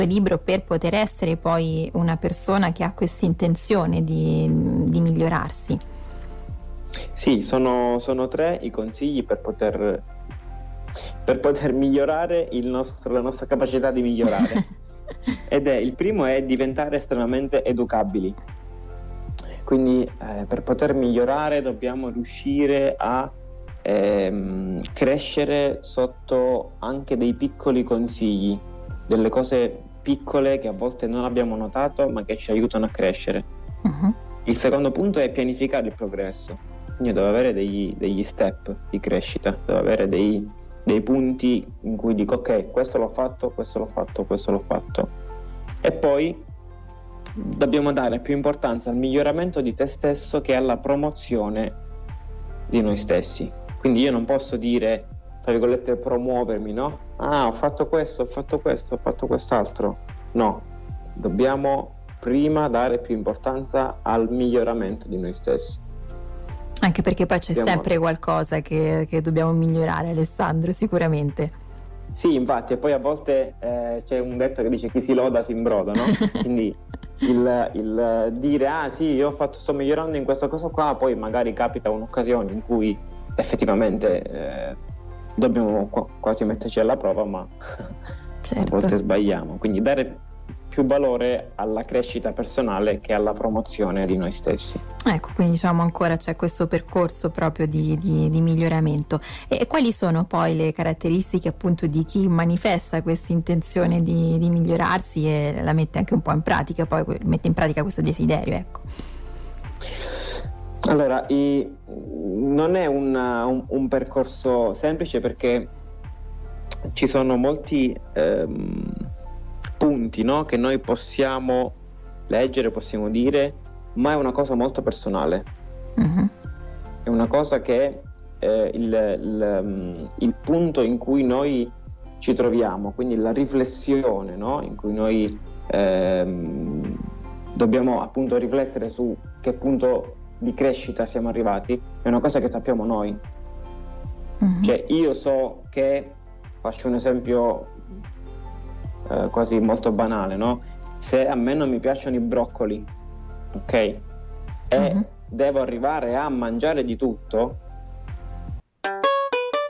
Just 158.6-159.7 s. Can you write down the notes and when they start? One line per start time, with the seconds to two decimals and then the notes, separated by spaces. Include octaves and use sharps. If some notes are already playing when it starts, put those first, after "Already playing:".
158.84 G3
159.04 C#5
159.33 B4
159.53 D5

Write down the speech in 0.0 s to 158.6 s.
libro per poter essere poi una persona che ha questa intenzione di, di migliorarsi? Sì, sono, sono, tre i consigli per poter, per poter migliorare nostro, la nostra capacità di migliorare. Ed è il primo è diventare estremamente educabili quindi eh, per poter migliorare dobbiamo riuscire a ehm, crescere sotto anche dei piccoli consigli, delle cose piccole che a volte non abbiamo notato ma che ci aiutano a crescere. Uh-huh. Il secondo punto è pianificare il progresso, quindi devo avere degli, degli step di crescita, devo avere dei, dei punti in cui dico ok, questo l'ho fatto, questo l'ho fatto, questo l'ho fatto. E poi dobbiamo dare più importanza al miglioramento di te stesso che alla promozione di noi stessi. Quindi io non posso dire, tra virgolette, promuovermi, no? Ah, ho fatto questo, ho fatto questo, ho fatto quest'altro. No, dobbiamo prima dare più importanza al miglioramento di noi stessi. Anche perché poi c'è dobbiamo... sempre qualcosa che, che dobbiamo migliorare, Alessandro, sicuramente. Sì, infatti, e poi a volte eh, c'è un detto che dice chi si loda si imbroda, no? Quindi il, il, dire ah sì, io ho fatto, sto migliorando in questa cosa qua, poi magari capita un'occasione in cui effettivamente eh, dobbiamo qu- quasi metterci alla prova, ma certo. a volte sbagliamo. Quindi dare più valore alla crescita personale che alla promozione di noi stessi. Ecco, quindi diciamo ancora c'è questo percorso proprio di, di, di miglioramento. E quali sono poi le caratteristiche appunto di chi manifesta questa intenzione di, di migliorarsi e la mette anche un po' in pratica, poi mette in pratica questo desiderio? Ecco. Allora, i, non è una, un, un, percorso semplice perché ci sono molti ehm, punti no, che noi possiamo leggere, possiamo dire, ma è una cosa molto personale. Uh-huh. È una cosa che eh, il, il, mm, il, punto in cui noi ci troviamo, quindi la riflessione no, in cui noi ehm, dobbiamo appunto riflettere su che punto di crescita siamo arrivati, è una cosa che sappiamo noi. Uh-huh. Cioè io so che, faccio un esempio eh, quasi molto banale, no? Se a me non mi piacciono i broccoli, ok? E uh-huh. devo arrivare a mangiare di tutto,